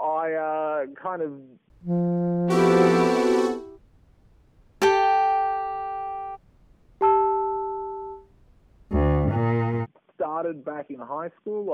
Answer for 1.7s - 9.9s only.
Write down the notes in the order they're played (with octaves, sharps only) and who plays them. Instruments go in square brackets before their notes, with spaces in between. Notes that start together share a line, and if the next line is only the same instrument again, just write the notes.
[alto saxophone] F3
[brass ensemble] B3 C4 A4 [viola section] E4 G4 [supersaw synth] F#4
[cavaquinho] G4 A4 G5
[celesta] G4 A5 E6
[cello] D2
A#2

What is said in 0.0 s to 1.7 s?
I uh, kind of